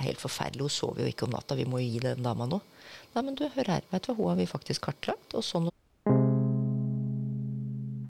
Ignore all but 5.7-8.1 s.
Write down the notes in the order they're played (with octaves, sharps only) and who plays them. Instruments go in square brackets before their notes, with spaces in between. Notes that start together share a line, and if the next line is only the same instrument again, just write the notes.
[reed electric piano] C3 G#3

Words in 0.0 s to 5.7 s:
helt forferdelig, hun sover jo ikke om natta, vi må jo gi den dama noe. Nei, men du, hør her, vet du hva, hun har vi faktisk kartlagt, og sånn